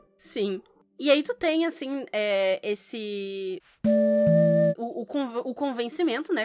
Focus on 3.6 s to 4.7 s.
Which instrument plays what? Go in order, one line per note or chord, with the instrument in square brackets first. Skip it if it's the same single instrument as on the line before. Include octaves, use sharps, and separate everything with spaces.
[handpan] A3 [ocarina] D5
[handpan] E3